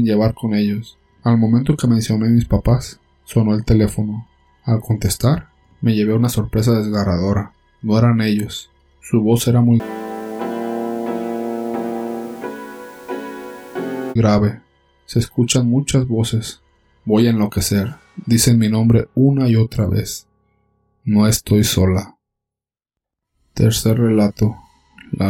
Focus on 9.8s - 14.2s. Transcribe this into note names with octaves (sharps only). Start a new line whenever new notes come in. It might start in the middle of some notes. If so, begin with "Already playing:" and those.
Already playing: A2 G3 C4 E4 G4 B4
A#2 G3 C4 E4 G4 B4
F#3 B3 E4 G4
F#3 B3 E4 G4
A3 C#4 F#4 B4
A3 C#4 F#4 B4
C3 F3 A3 C#4 F#4